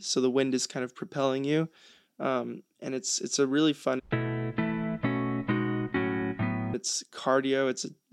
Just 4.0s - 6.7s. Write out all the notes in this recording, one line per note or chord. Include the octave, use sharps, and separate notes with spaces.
B2 A3 E4
E3 A3 E4
B2 A3 C#4 F#4
B2 G#3 D#4 F#4
A2 F#3 C#4 F#4
A2 F#3 B3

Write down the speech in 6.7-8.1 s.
It's cardio. It's a